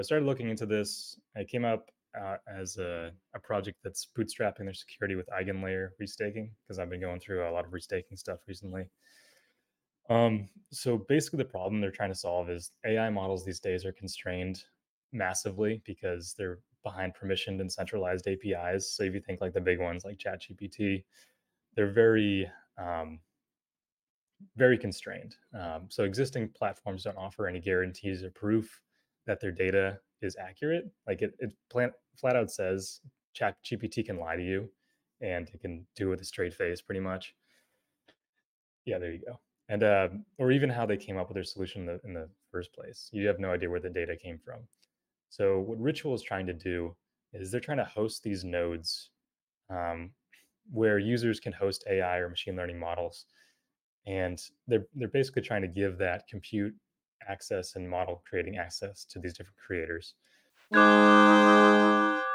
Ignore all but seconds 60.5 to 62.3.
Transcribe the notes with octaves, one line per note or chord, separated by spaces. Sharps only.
G#3 D#4 C5 G5 D6 F#6 G#6